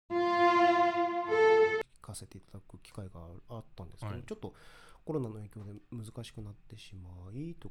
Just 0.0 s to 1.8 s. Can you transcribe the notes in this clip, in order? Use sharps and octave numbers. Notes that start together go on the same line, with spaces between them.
F4
A4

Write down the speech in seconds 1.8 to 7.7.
かせていただく機会があったんですけど、はい。ちょっとコロナの影響で難しくなってしまいとい。